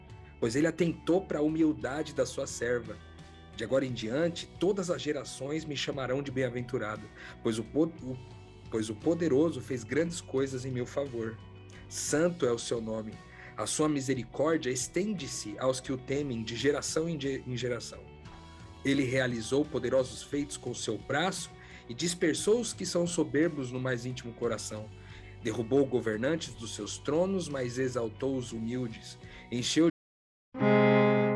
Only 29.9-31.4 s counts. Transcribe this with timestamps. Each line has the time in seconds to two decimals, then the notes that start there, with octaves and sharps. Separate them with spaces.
30.57 C3 G#3